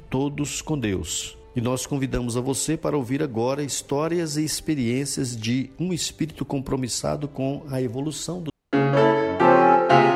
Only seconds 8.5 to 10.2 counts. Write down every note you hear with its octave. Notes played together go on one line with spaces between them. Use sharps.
C#3
C#4 E4 A4
F#2
F3 C4 C#4 G4 A4
C3 F4 G#4 E5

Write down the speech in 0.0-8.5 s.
todos com Deus. E nós convidamos a você para ouvir agora histórias e experiências de um espírito compromissado com a evolução do